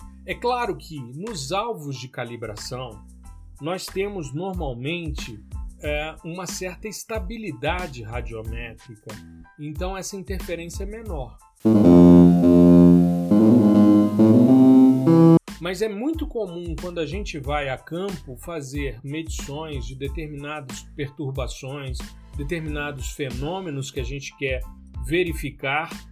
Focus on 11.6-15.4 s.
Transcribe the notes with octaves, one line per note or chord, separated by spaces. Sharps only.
A2
G#2
F2
F2
G#2
A2
B2
G#2
G#2
A2
B2
C3
E3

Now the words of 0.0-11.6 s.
É claro que nos alvos de calibração nós temos normalmente é, uma certa estabilidade radiométrica, então essa interferência é menor.